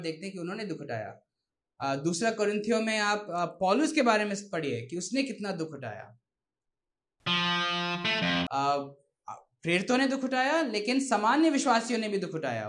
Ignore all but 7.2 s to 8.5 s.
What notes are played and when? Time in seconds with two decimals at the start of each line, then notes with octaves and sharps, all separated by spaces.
7.27 F3
8.05 A3
8.22 F2